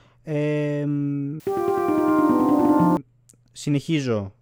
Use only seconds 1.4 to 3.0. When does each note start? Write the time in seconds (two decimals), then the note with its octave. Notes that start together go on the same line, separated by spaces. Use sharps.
1.47 G4
1.57 F4
1.68 G4
1.78 F4
1.88 D#4
1.98 F4
2.08 D#4
2.19 D4
2.29 B3
2.40 C4
2.49 D4
2.59 F4
2.65 D4
2.69 D#4
2.80 F3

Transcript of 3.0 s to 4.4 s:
συνεχίζω.